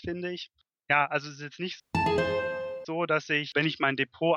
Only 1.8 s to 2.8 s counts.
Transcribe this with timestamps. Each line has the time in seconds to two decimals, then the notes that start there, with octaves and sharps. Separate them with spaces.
1.95 A5
2.06 G#4
2.18 C5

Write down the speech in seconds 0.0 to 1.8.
finde ich. Ja, also es ist jetzt nicht